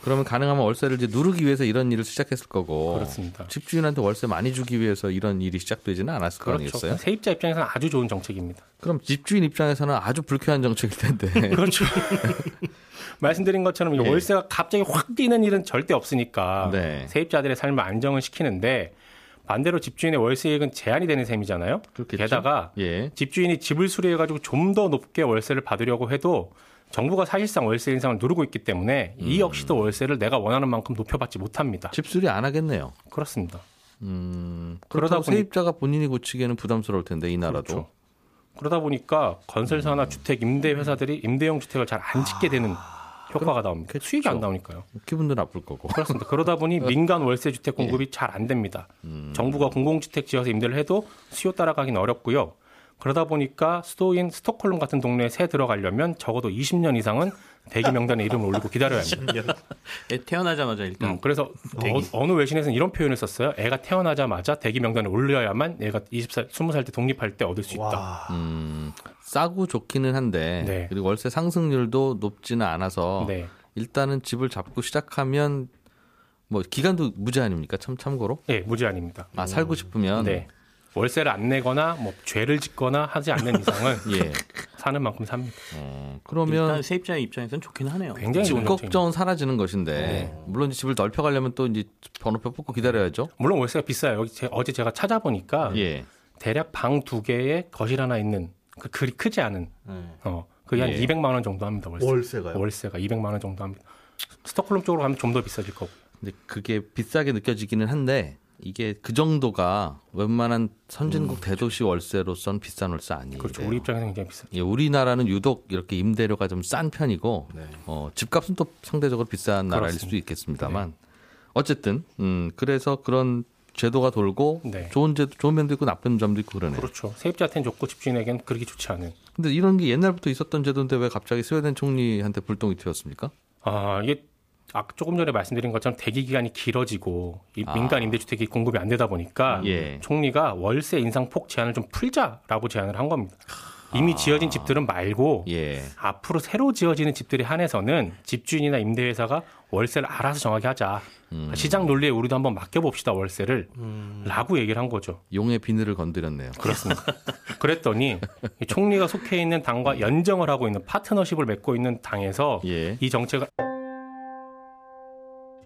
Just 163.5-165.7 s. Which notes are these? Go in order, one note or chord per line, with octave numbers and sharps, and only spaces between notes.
C4 C5 G5 A6